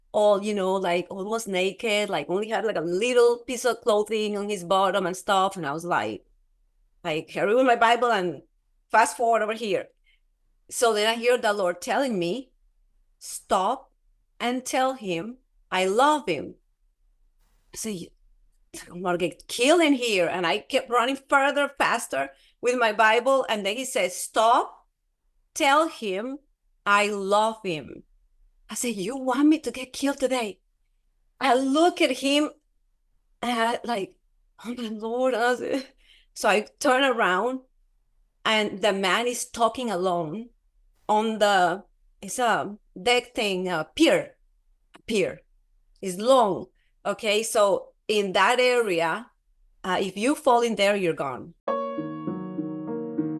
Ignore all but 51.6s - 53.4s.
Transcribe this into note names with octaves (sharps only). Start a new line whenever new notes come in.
A#3 C#5
D#3
F#3
D#3
A#3
D#3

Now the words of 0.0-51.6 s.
all, you know, like almost naked, like only had like a little piece of clothing on his bottom and stuff. And I was like, like carry with my Bible and fast forward over here. So then I hear the Lord telling me, stop and tell him I love him. So I'm gonna get killed in here. And I kept running further, faster with my Bible. And then he says, Stop, tell him I love him. I said, You want me to get killed today? I look at him and like, oh my lord. So I turn around and the man is talking alone on the it's a deck thing, a pier, a pier is long. Okay, so in that area, uh, if you fall in there, you're gone.